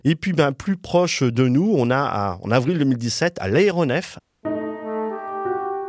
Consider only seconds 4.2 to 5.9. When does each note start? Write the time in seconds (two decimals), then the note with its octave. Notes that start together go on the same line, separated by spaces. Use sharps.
4.45 A3 D#4
4.79 A3
5.11 G4
5.45 F#4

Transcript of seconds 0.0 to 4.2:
Et puis ben plus proche de nous, on a à- en avril 2017 à l'aéronef